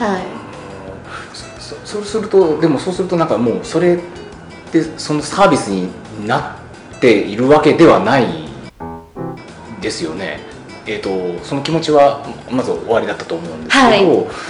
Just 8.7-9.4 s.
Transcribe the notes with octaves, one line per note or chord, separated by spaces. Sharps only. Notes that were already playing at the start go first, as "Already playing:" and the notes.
E2
C3 E3 C4 F#4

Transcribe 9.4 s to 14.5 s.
ですよね。えー、とその気持ちはまず終わりだったと思うんですけど、